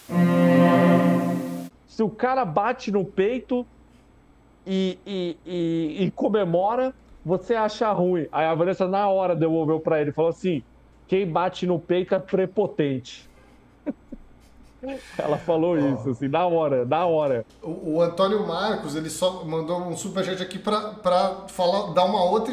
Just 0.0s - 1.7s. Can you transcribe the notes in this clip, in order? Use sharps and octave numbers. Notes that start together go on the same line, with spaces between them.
C3 F3 D4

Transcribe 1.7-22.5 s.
Se o cara bate no peito e, e, e, e comemora, você acha ruim. Aí a Vanessa, na hora, devolveu pra ele: Falou assim quem bate no peito é prepotente. Ela falou oh. isso, assim, na hora, na hora. O, o, Antônio Marcos, ele só mandou um superchat aqui para falar, dar uma outra